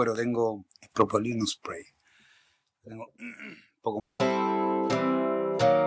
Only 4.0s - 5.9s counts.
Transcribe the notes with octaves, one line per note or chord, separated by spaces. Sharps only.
G3 C4 E4 A4
E3 G3 C4
D#3 F#3 A#3